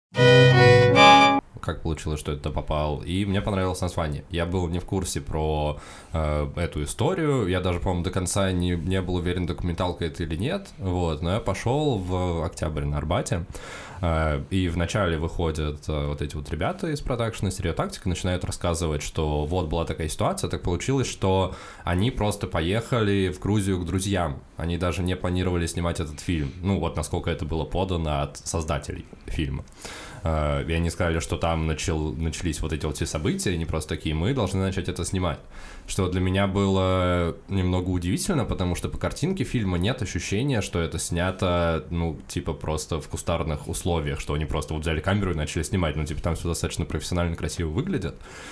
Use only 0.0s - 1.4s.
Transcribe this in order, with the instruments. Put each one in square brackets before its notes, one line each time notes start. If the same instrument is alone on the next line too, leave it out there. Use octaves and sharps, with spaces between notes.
[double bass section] G2 C3 [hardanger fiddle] B4 D#5
[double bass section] A#1 A2 [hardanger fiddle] F#4 B4
[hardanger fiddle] G#3 D6 [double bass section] C#4